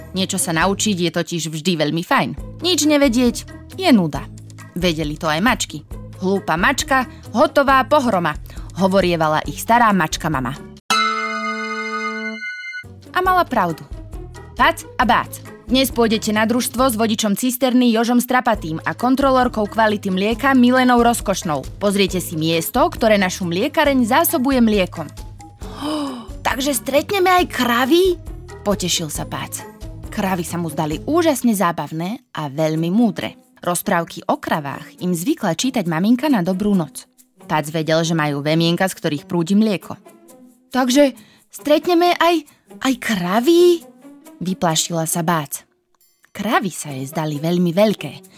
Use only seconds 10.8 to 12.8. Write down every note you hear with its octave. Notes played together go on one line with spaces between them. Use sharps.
A3 D#6 E6 F#6 C7